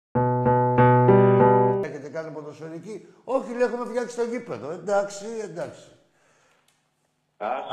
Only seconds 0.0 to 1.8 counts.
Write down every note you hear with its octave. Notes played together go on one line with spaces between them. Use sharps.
B2
B2
B2
G3
B2